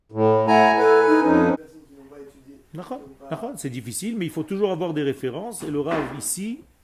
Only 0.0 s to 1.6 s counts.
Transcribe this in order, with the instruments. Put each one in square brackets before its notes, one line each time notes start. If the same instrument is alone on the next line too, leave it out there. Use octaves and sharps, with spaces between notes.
[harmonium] A2
[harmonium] E4 G#5 A#5 [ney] F#5
[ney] A4 [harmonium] B4 G#5
[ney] D#4
[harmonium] F2 F3 D#4 [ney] C#4